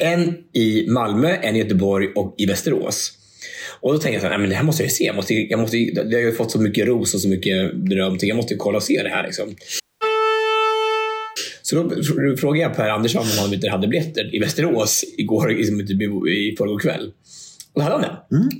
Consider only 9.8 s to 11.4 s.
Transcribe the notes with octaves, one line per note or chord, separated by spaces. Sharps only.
A4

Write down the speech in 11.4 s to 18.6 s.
Så då fr- frågade jag Per Andersson om han inte hade biljetter i Västerås igår, liksom, i, förrgår kväll. Och då hade han det.